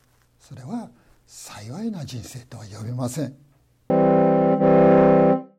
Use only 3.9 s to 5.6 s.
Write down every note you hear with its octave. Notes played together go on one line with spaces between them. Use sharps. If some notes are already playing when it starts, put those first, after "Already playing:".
Already playing: E3 G3 C4
E3 G3 C4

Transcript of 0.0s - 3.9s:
それは幸いな人生とは呼べません。